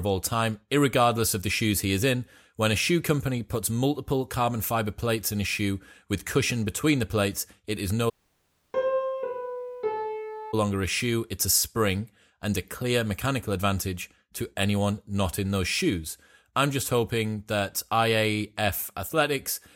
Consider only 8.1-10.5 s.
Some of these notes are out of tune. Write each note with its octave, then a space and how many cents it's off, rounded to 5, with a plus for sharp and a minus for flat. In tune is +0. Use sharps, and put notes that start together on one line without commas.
C5 +15
B4 +5
A4 -30